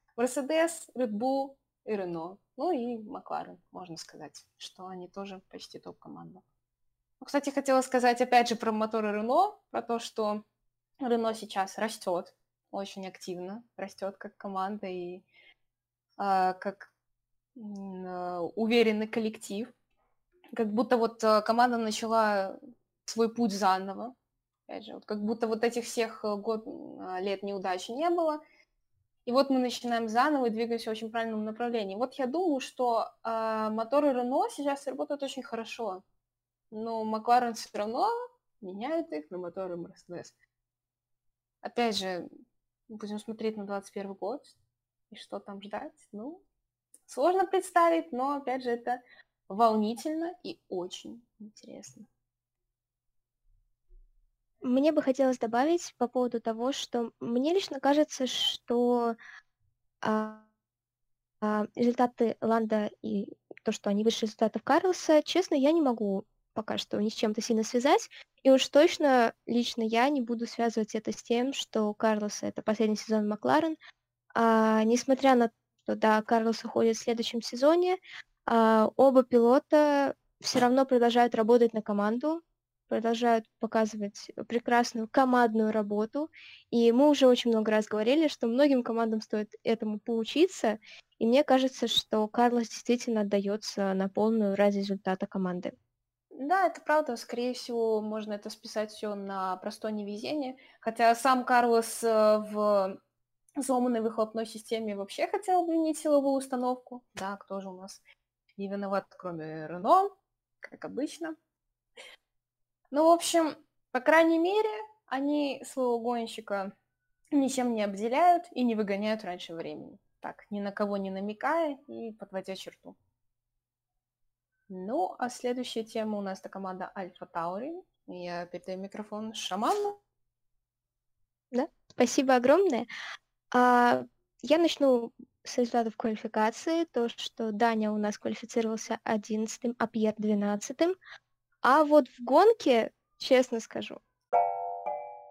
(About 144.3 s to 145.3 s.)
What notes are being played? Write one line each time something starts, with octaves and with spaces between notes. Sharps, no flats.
B4 D5 F5 G5 A5 A#5
D5 F#5 G#5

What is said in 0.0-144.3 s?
Mercedes, Red Bull и Renault. Ну и Макларен, можно сказать, что они тоже почти топ-команда. Ну, кстати, хотела сказать опять же про моторы Renault, про то, что Renault сейчас растет очень активно, растет как команда и э, как э, уверенный коллектив. Как будто вот э, команда начала свой путь заново. Опять же, вот как будто вот этих всех э, год, э, лет неудач не было. И вот мы начинаем заново и двигаемся в очень правильном направлении. Вот я думаю, что э, моторы Renault сейчас работают очень хорошо но Макларен все равно меняет их на моторы Mercedes. Опять же, будем смотреть на 21 год и что там ждать. Ну, сложно представить, но, опять же, это волнительно и очень интересно. Мне бы хотелось добавить по поводу того, что мне лично кажется, что а, а, результаты Ланда и то, что они выше результатов Карлса, честно, я не могу пока что ни с чем-то сильно связать. И уж точно лично я не буду связывать это с тем, что Карлос это последний сезон Макларен. А, несмотря на то, что да, Карлос уходит в следующем сезоне, а, оба пилота все равно продолжают работать на команду, продолжают показывать прекрасную командную работу. И мы уже очень много раз говорили, что многим командам стоит этому поучиться. И мне кажется, что Карлос действительно отдается на полную ради результата команды. Да, это правда. Скорее всего, можно это списать все на простое невезение. Хотя сам Карлос э, в сломанной выхлопной системе вообще хотел обвинить силовую установку. Да, кто же у нас не виноват, кроме Рено, как обычно. Ну, в общем, по крайней мере, они своего гонщика ничем не обделяют и не выгоняют раньше времени. Так, ни на кого не намекая и подводя черту. Ну, а следующая тема у нас это команда Альфа Таури. Я передаю микрофон Шаману. Да, спасибо огромное. А, я начну с результатов квалификации. То, что Даня у нас квалифицировался 11 а Пьер 12 А вот в гонке, честно скажу,